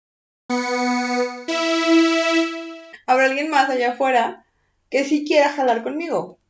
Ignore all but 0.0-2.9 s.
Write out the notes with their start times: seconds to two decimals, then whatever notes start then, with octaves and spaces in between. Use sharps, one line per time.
0.49 B3 C#7
1.48 E4 E5